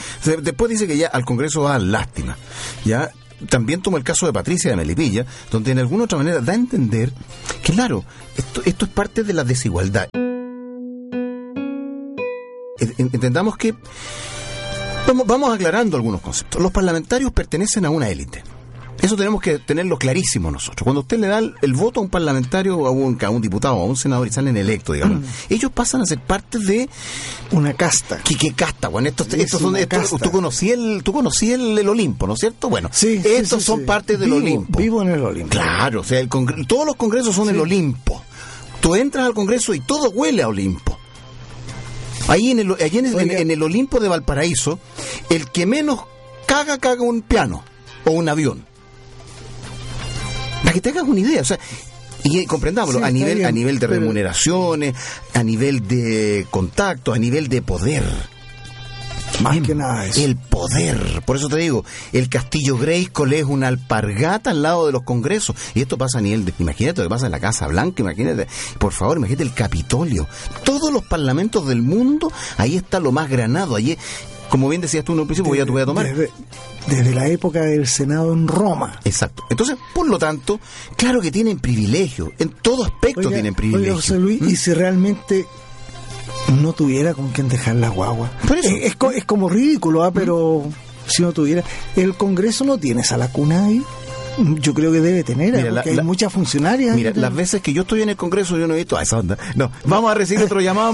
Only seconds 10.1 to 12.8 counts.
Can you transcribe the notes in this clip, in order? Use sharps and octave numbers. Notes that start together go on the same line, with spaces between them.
B3
B3
C#4
B4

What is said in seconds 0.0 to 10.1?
O sea, después dice que ya al Congreso va lástima. Ya también toma el caso de Patricia de Melipilla, donde en alguna otra manera da a entender que, claro, esto, esto es parte de la desigualdad.